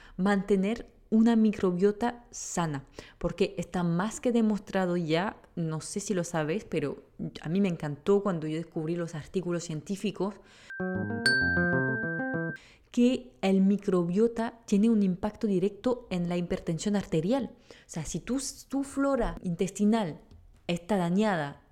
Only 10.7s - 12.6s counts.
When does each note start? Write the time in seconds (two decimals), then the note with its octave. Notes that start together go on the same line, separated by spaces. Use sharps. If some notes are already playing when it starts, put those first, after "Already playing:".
Already playing: G6
10.80 F#3
10.95 G#2
11.10 A#3
11.25 C3 G6
11.41 F2
11.57 F3
11.73 C3
11.88 A3
12.03 E3
12.19 C4
12.34 E3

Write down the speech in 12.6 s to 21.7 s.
que el microbiota tiene un impacto directo en la hipertensión arterial. O sea, si tu, tu flora intestinal está dañada,